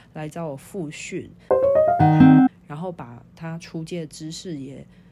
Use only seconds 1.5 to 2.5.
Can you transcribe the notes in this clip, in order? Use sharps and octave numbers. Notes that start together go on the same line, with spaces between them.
C5
C#5
D#5
F5
D#3 F#5
C4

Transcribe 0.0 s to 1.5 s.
来找我复训，